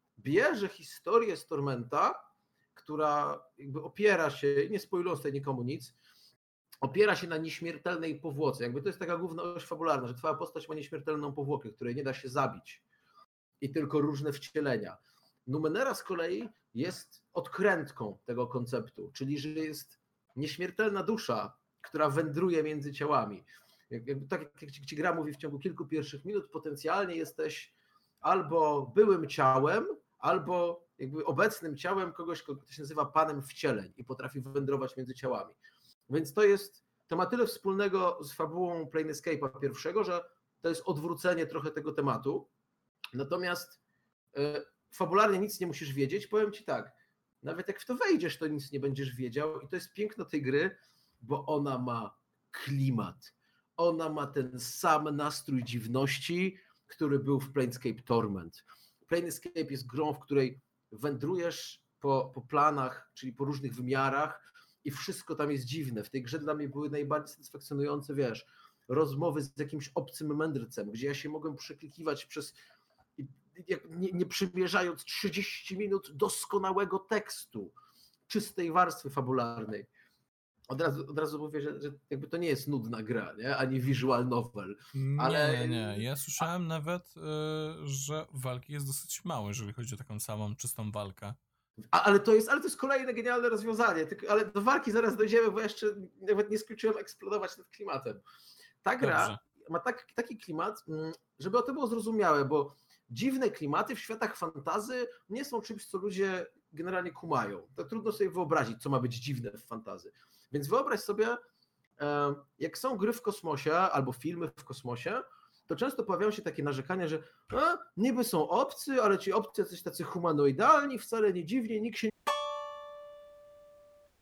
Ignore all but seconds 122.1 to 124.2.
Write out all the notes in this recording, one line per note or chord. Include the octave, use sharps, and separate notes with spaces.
D5 A5 C#6